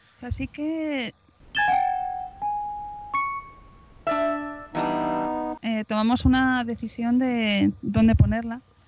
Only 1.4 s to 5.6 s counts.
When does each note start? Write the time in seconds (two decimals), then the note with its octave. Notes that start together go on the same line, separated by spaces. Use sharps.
1.55 G#5 G#6 A6 E7 G7
1.68 F#5 G5
2.42 G#5
3.14 C#6 C#7
4.07 D4 D5 E5
4.75 E3 G3 B3 D4 D#4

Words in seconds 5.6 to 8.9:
tomamos una decisión de dónde ponerla,